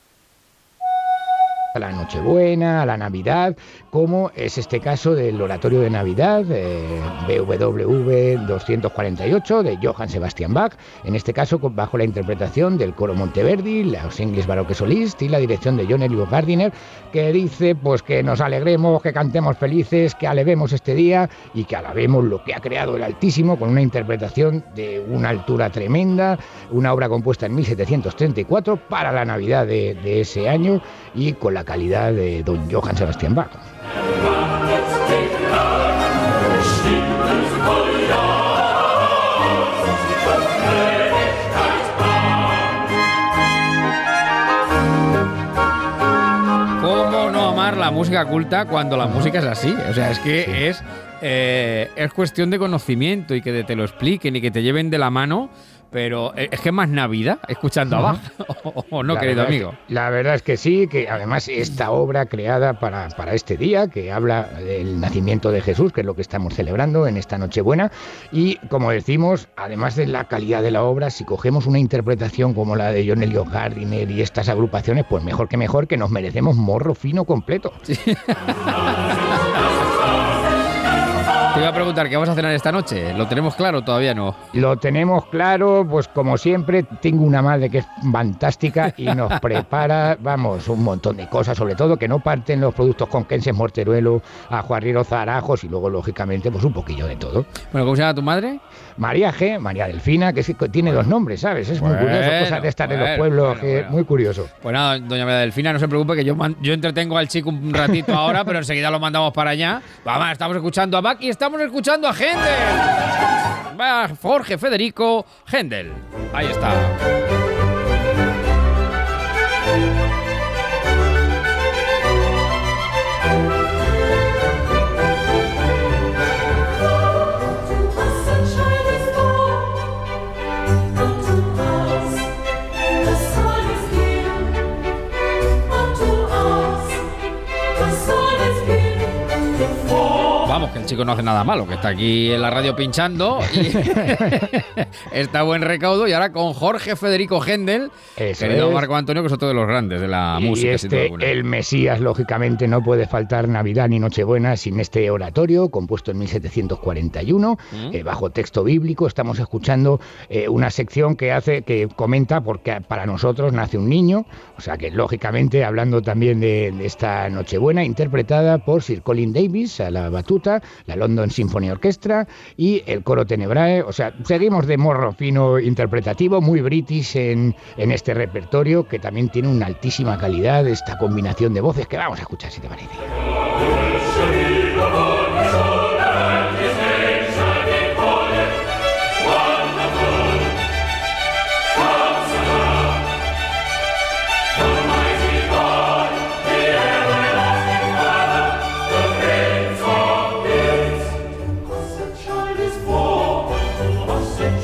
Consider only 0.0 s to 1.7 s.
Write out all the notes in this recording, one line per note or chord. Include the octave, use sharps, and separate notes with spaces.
F#5